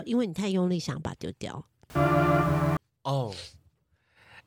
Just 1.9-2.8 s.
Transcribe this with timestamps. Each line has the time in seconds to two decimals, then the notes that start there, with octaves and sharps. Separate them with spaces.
1.95 E2 D3 D4 F4
2.45 E2 D3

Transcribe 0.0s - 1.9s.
因为你太用力想把它丢掉。